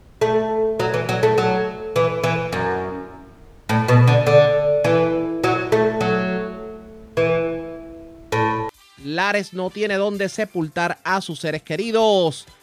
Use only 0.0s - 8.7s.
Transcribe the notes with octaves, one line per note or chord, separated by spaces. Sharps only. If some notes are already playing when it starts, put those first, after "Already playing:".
A3
F#3
E3
F#3
A3
F#3
E3
E3
F#2
A2
B2
D3
D3
E3
F#3
A3
F#3
E3
A2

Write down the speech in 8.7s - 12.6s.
Lares no tiene dónde sepultar a sus seres queridos.